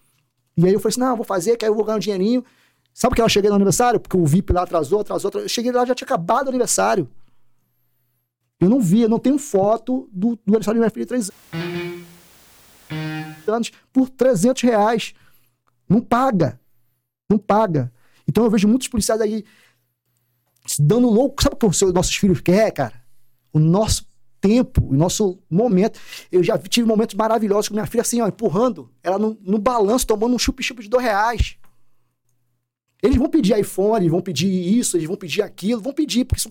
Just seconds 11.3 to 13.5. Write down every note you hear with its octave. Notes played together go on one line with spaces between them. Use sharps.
E3
F3
F3
D#3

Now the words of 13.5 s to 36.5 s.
anos por 300 reais. Não paga. Não paga. Então eu vejo muitos policiais aí se dando louco. Sabe o que os nossos filhos querem, cara? O nosso tempo, o nosso momento. Eu já tive momentos maravilhosos com minha filha, assim, ó, empurrando ela no, no balanço, tomando um chup-chup de dois reais. Eles vão pedir iPhone, vão pedir isso, eles vão pedir aquilo, vão pedir, porque são